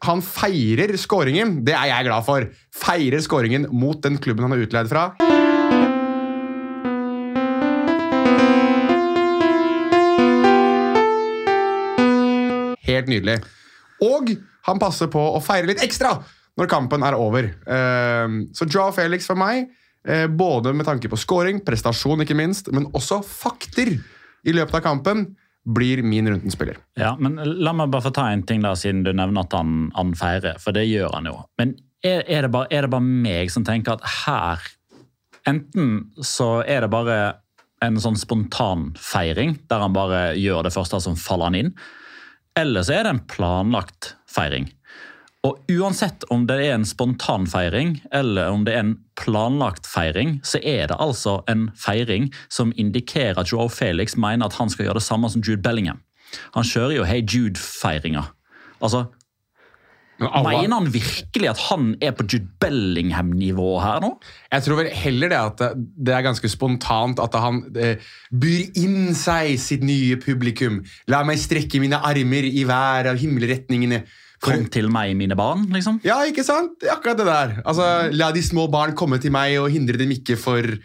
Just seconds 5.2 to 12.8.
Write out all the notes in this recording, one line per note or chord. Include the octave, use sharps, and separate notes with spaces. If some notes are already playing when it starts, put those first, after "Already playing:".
Already playing: E4 F4
D4
B3
C4
B3
C4
D4
E4
E4
C4
B3
C4
F4
F4
E4
F4
B3
G4
A4
G4
B3
B3